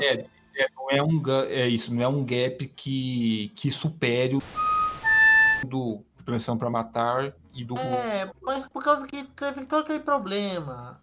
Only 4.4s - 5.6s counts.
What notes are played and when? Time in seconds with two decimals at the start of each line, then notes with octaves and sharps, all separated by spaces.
4.57 D#6
5.06 A5